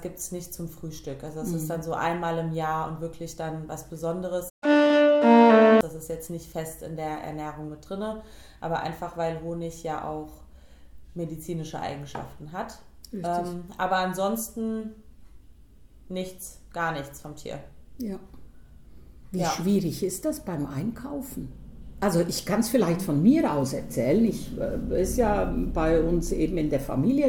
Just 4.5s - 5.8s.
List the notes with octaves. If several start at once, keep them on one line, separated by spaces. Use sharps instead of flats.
D4
A#3
A3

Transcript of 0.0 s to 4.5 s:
gibt es nicht zum Frühstück. Also das mhm. ist dann so einmal im Jahr und wirklich dann was Besonderes.